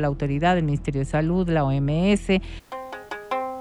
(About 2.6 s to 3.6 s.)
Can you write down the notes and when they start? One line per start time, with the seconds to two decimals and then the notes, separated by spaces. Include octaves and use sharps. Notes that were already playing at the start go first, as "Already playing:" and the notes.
2.72 C4
2.92 G#3
3.11 G#3
3.31 C4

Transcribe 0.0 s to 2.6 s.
la autoridad, el Ministerio de Salud, la OMS,